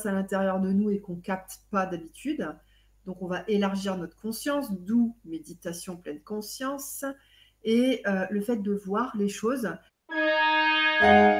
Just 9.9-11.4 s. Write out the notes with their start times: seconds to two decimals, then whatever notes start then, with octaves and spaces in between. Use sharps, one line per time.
10.11 D#4 G#6
11.02 G#3 F5 F#5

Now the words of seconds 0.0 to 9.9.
à l'intérieur de nous et qu'on capte pas d'habitude donc, on va élargir notre conscience, d'où méditation pleine conscience. Et euh, le fait de voir les choses,